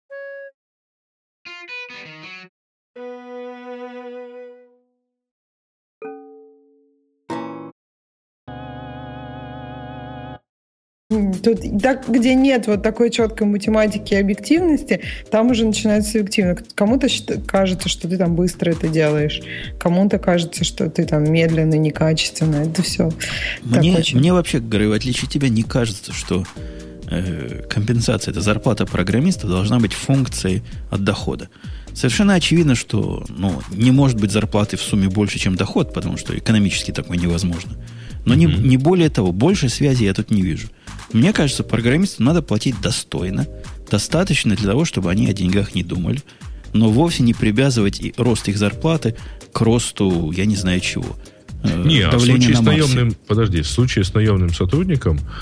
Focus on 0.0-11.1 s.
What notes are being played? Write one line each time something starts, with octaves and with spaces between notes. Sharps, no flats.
C#5
F4
B4
G3 B3
D#3
F#3
B3 B4
C#4 A4
A#2 E3 C#4 E4
D2 B2 C4 D#5 F#5 G#5